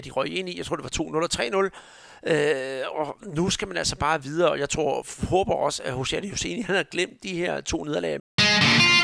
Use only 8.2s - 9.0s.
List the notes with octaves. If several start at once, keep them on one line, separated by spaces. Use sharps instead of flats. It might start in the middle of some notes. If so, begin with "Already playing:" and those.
G#3
A#2 D3
F4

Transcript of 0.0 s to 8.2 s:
de røg ind i. Jeg tror, det var 2-0 og 3-0. Øh, og nu skal man altså bare videre, og jeg tror, håber også, at Jose Hussein, han har glemt de her to nederlag.